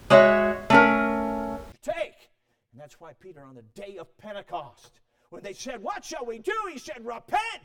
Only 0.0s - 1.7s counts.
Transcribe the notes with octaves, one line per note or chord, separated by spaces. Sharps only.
G#3 F#4 C#5 E5
A3 C#4 A#4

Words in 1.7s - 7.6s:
you take. And that's why Peter, on the day of Pentecost, when they said, What shall we do? He said, Repent,